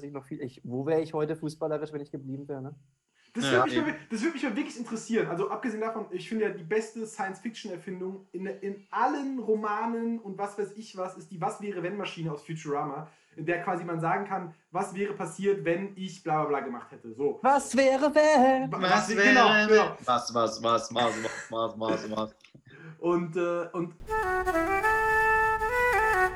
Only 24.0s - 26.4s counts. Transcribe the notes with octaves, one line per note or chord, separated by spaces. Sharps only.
A4
F#4
F#4
E4
G4
A4
A4
B4
G4
A4
F#4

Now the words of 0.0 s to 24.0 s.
ich noch viel. Ich, wo wäre ich heute fußballerisch, wenn ich geblieben wäre? Ne? Das Ja, würde mich, das würde mich mal wirklich interessieren. Also abgesehen davon, ich finde ja die beste Science-Fiction-Erfindung in, in allen Romanen und was weiß ich was, ist die Was wäre wenn Maschine aus Futurama, in der quasi man sagen kann, was wäre passiert, wenn ich bla bla bla gemacht hätte. So. Was wäre, wenn? Was genau, wäre? genau. Was, was, was, was, was, was, was. Und, äh, und,